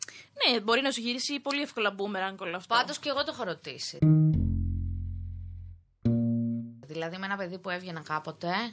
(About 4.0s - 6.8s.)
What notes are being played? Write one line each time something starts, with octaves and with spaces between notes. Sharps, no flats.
D#3
F1
A#2